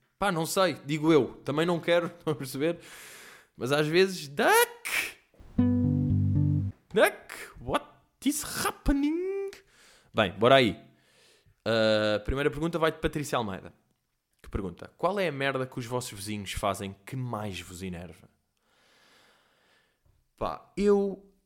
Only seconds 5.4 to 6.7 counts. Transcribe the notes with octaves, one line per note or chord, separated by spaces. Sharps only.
G2 B3
D3
G2
D3